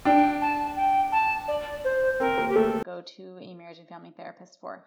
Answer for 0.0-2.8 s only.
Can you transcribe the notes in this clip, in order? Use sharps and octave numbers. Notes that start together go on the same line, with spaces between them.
D4 G5
A5
G5
A5
D5
C5
C4 A#4
A#3
G4
A3 A4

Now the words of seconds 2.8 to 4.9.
go to a marriage and family therapist for.